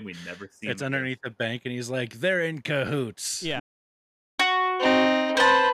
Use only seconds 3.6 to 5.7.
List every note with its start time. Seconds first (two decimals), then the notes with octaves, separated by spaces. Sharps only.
4.39 F#4
4.80 C4 D#4
5.37 B4 C5 A5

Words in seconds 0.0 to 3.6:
we never see It's him. again. underneath the bank, and he's like, "They're in cahoots." Yeah.